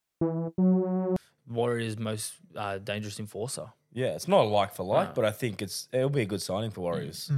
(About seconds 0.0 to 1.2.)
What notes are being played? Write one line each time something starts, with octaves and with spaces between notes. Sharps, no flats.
E3
F#3